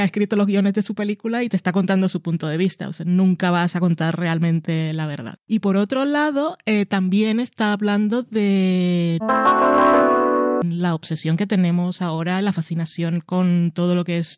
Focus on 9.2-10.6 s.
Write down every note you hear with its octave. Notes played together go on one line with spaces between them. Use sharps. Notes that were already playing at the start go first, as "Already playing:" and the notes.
Already playing: A3
C4 E4
D4 F#4
C4 E4
C4 E4
B3 D4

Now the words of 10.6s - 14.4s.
la obsesión que tenemos ahora, la fascinación con todo lo que es